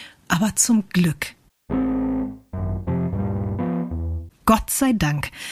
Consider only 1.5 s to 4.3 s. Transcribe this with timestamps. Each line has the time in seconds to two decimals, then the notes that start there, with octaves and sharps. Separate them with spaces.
1.70 A1 G#3 A#3 C4
2.53 G#1 F#2
2.87 F2 C3 F3
3.11 D1 G2 A#2 G3
3.59 F3 B3
3.91 E2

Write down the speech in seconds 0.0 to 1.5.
Aber zum Glück,